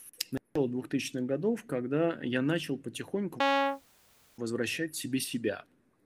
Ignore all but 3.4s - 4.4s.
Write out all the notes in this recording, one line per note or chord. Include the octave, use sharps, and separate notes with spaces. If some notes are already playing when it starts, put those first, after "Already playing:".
Already playing: C#4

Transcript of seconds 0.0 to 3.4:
начало 2000-х годов, когда я начал потихоньку